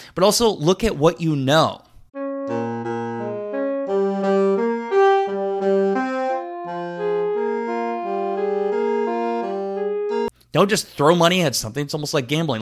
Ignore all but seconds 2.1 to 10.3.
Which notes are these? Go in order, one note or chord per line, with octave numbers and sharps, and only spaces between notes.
C#4
A#2
A#2
G#3
C#4
G3
G3
A#3
G4
G3
G3
C4
F4
F3
G#4
A#3
F4
G3
G#4
A#3
F4
G3
G#4
A#3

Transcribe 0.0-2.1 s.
But also look at what you know.